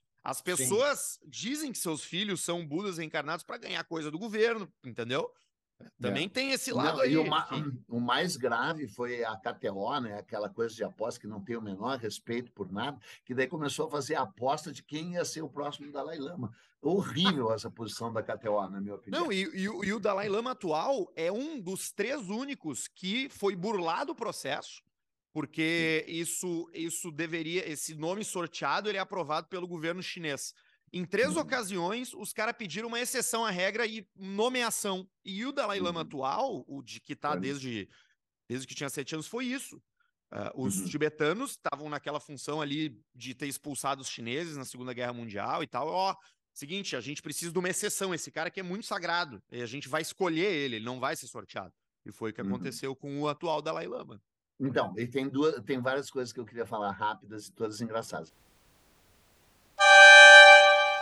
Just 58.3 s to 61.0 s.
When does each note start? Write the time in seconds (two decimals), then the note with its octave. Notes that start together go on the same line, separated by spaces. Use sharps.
59.81 D5 G5 G#5